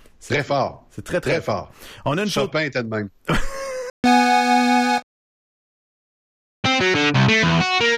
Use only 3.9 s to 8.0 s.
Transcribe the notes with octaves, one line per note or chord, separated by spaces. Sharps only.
B3 F#5 G#5
C4
F#3
D3
C2
A3
E2
F#4
A#3